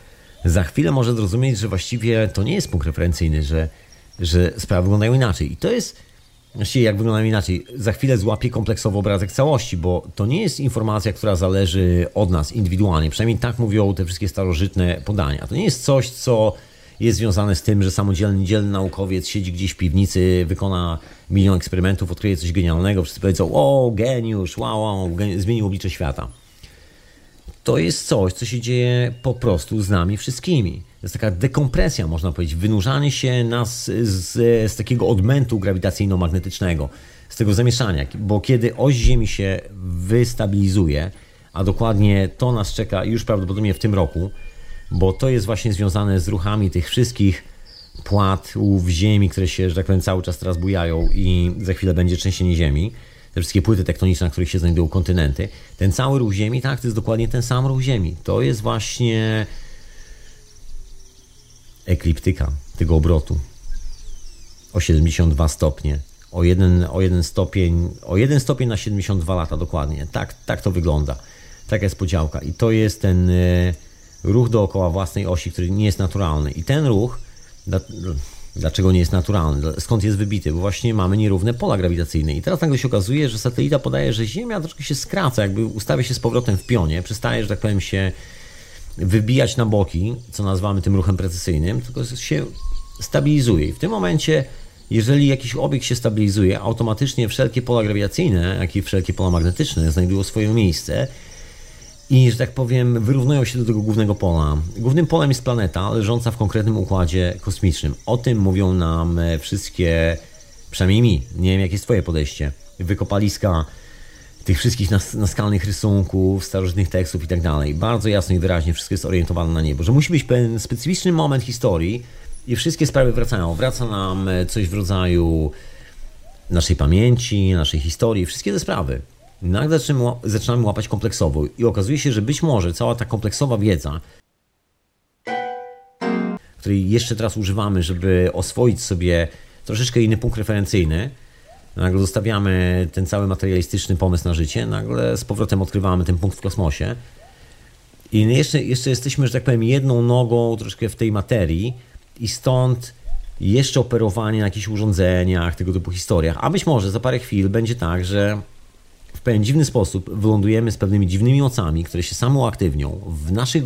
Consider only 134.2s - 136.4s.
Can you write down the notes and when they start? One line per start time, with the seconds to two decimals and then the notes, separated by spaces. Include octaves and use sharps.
135.27 B4 F#5 G5
136.01 F#3 G#3 A#3 C4